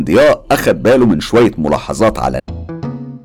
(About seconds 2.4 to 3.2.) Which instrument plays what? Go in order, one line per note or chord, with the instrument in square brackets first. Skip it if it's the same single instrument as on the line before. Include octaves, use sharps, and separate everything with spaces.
[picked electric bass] A1 E2
E3
C#3 A#3 B3